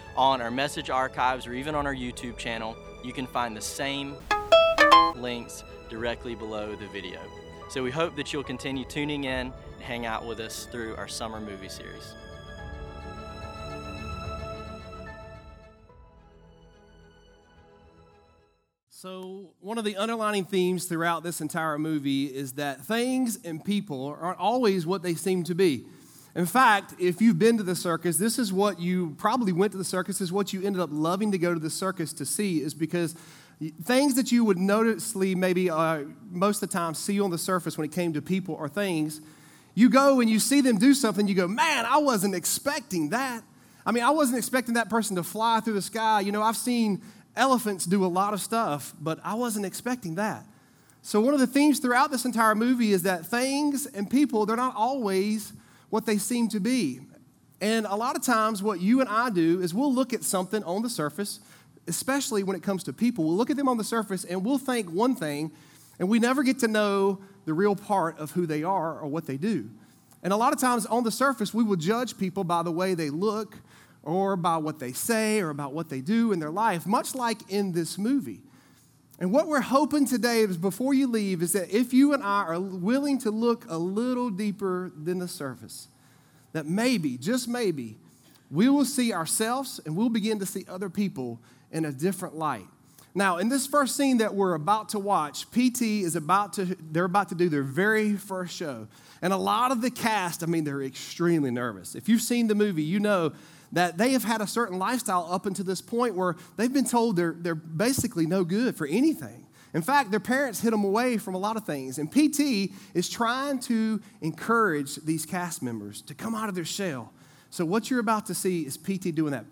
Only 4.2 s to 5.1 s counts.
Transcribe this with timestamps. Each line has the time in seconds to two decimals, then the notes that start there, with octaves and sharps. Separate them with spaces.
4.31 G#4
4.52 E5
4.78 D#4 D5
4.92 E3 C6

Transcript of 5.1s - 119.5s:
links directly below the video. So we hope that you'll continue tuning in and hang out with us through our summer movie series. So, one of the underlining themes throughout this entire movie is that things and people aren't always what they seem to be. In fact, if you've been to the circus, this is what you probably went to the circus, is what you ended up loving to go to the circus to see, is because things that you would noticeably maybe uh, most of the time see on the surface when it came to people or things, you go and you see them do something, you go, man, I wasn't expecting that. I mean, I wasn't expecting that person to fly through the sky. You know, I've seen elephants do a lot of stuff, but I wasn't expecting that. So, one of the themes throughout this entire movie is that things and people, they're not always what they seem to be. And a lot of times, what you and I do is we'll look at something on the surface, especially when it comes to people. We'll look at them on the surface and we'll think one thing, and we never get to know the real part of who they are or what they do. And a lot of times on the surface, we will judge people by the way they look or by what they say or about what they do in their life, much like in this movie. And what we're hoping today is before you leave is that if you and I are willing to look a little deeper than the surface, that maybe, just maybe, we will see ourselves and we'll begin to see other people in a different light. Now, in this first scene that we're about to watch, PT is about to, they're about to do their very first show. And a lot of the cast, I mean, they're extremely nervous. If you've seen the movie, you know that they have had a certain lifestyle up until this point where they've been told they're, they're basically no good for anything. In fact, their parents hid them away from a lot of things. And PT is trying to encourage these cast members to come out of their shell. So, what you're about to see is PT doing that.